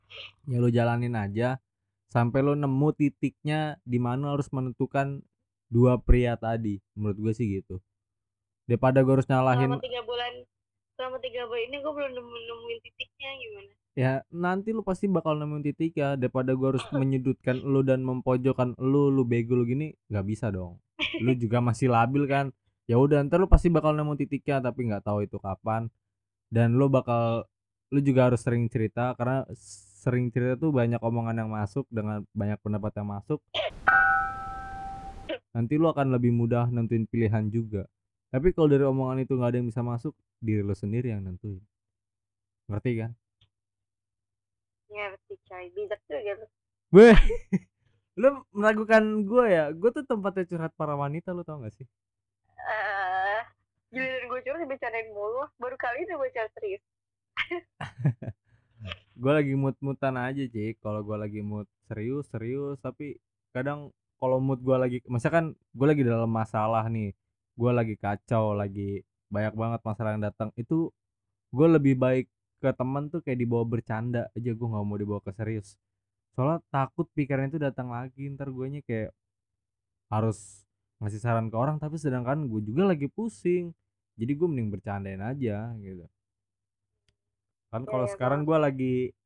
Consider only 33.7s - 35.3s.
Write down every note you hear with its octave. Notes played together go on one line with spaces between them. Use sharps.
G5 E6 F#6 G6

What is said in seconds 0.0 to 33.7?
Ya lo jalanin aja sampai lo nemu titiknya di mana lo harus menentukan dua pria tadi. Menurut gue sih gitu. Daripada gue harus nyalahin Selama tiga bulan, selama tiga bulan ini gue belum nemu nemuin titiknya gimana? ya nanti lu pasti bakal nemuin titik ya daripada gua harus menyudutkan lu dan mempojokkan lu lu bego lu gini nggak bisa dong. Lu juga masih labil kan? Ya udah ntar lu pasti bakal nemu titiknya tapi nggak tahu itu kapan. Dan lu bakal lu juga harus sering cerita karena sering cerita tuh banyak omongan yang masuk dengan banyak pendapat yang masuk.